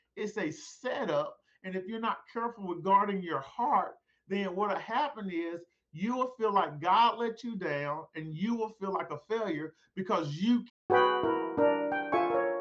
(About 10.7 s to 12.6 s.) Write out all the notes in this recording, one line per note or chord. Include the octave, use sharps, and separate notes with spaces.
F#4 G#4 B4 G5 B5
E4 A#4
D4 A#4
G5
F4 A4 E5 G#5 C#6
A#4 C#5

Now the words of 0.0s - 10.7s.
it's a setup. And if you're not careful with guarding your heart, then what'll happen is you will feel like God let you down and you will feel like a failure because you